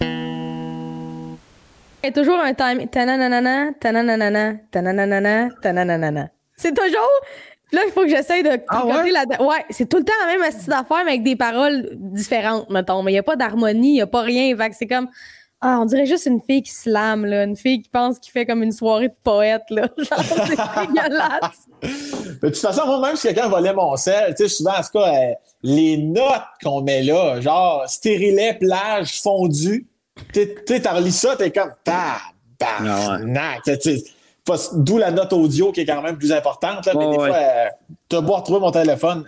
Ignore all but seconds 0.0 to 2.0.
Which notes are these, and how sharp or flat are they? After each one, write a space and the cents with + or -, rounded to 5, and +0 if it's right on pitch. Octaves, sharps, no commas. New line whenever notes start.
E3 -40 B3 -20